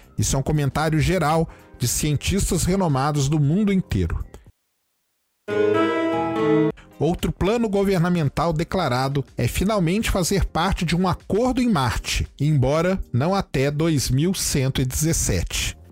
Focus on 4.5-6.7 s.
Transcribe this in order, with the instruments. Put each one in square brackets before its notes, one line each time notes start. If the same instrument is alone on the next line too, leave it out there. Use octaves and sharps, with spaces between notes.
[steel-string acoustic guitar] G#2 A4 C5 [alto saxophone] G#3
[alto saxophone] E4 [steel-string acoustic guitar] G4 A#4
[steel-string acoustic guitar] E2 B2 G#5
[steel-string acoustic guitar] D#3 D#4 [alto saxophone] A3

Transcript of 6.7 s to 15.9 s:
Outro plano governamental declarado é finalmente fazer parte de um acordo em Marte, embora não até 2117.